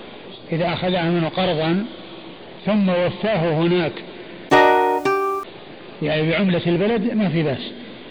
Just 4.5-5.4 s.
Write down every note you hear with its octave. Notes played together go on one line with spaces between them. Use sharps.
D4 F#4 A#4 D#5
G4